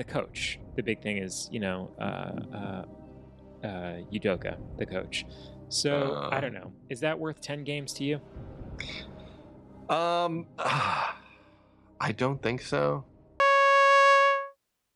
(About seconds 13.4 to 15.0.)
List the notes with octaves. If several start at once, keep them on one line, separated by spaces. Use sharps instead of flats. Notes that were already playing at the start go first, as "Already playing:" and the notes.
Already playing: C#5